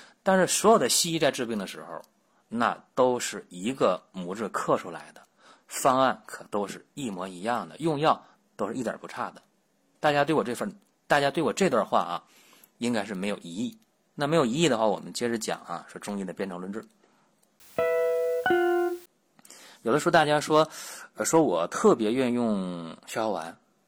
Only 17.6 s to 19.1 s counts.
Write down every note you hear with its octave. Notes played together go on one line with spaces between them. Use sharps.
B4 E5
F4 F#5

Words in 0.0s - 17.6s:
但是所有的西医在治病的时候，那都是一个模子刻出来的，方案可都是一模一样的，用药都是一点不差的。大家对我这份，大家对我这段话啊，应该是没有疑义。那没有疑义的话，我们接着讲啊，说中医的辨证论治。